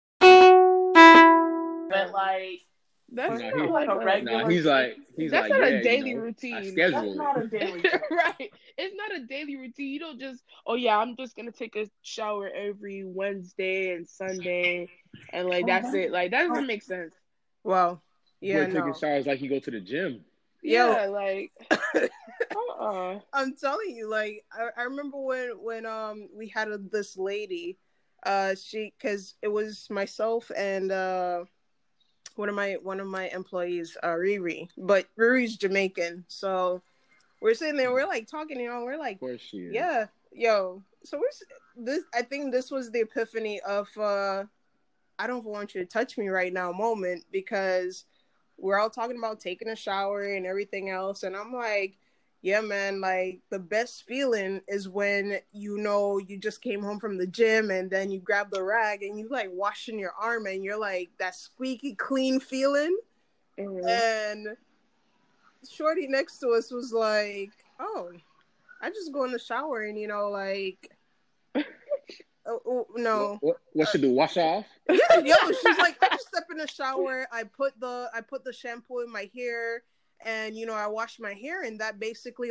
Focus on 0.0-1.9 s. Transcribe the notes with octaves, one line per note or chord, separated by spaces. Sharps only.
F#4
E4